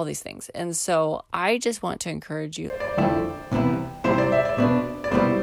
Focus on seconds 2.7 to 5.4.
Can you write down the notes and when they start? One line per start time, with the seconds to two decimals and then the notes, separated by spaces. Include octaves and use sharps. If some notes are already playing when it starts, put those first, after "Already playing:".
Already playing: C5 D5
2.80 D5
2.98 F2 D3 F3 A3 E4 G5
3.52 C2 C3 E3 B3 E4
4.04 C3 G3 C4 E4 C5
4.18 D5
4.32 E5
4.45 D5
4.58 B2 B3 D4
5.04 D5
5.11 C2 B2 G3 B3 E4 C5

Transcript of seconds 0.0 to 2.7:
these things. And so I just want to encourage you,